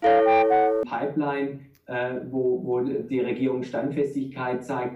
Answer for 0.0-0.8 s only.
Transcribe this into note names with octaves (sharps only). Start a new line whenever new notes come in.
E4 A4 C#5 F5
G5
F#5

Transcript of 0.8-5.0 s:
Pipeline äh, wo, wo die Regierung Standfestigkeit zeigt,